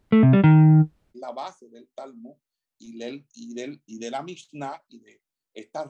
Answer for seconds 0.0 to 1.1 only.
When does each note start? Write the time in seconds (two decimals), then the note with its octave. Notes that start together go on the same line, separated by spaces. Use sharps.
0.12 A3
0.23 C3
0.33 G3
0.44 D#3